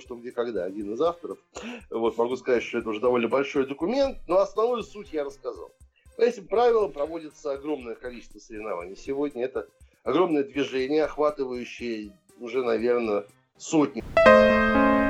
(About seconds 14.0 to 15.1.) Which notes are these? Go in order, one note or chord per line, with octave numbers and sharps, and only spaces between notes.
E5
A3 C5 D#5
A3
C#4